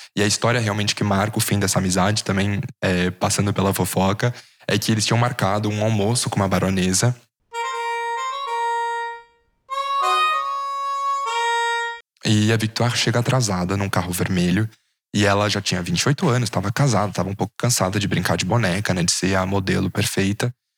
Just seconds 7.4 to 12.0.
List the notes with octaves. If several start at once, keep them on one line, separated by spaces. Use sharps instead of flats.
A#4
C5
A#4
C5
C#5
A#4
C#5
F#4 C5 D#5
C#5
A#4